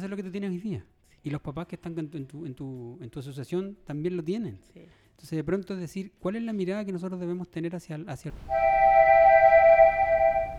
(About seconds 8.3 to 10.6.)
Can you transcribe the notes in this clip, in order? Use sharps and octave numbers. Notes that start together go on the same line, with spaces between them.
E5 G5